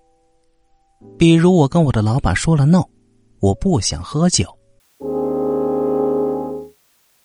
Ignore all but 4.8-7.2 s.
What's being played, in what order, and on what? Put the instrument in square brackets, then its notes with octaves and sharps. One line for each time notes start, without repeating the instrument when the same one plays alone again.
[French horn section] D#2 C4 D4 G#4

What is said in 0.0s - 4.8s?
比如我跟我的老板说了 “no”，我不想喝酒，